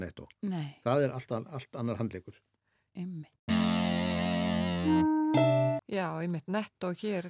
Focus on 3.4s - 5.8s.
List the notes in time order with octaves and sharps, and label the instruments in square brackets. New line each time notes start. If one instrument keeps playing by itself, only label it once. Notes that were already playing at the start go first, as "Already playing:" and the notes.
[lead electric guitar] F2 [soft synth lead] A3
[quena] D#4
[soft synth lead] C3 [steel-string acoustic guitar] D4 E5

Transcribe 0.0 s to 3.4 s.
netto. Nei. það er allt, allt annar handleikur Einmitt.